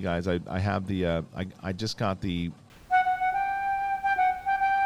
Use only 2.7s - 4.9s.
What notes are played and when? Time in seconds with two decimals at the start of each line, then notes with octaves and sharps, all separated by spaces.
2.91 F#5
3.05 F#5
3.19 F#5
3.33 G5
4.03 G5
4.17 F#5
4.46 G5
4.60 G5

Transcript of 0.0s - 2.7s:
guys, I, I have the uh, I I just got the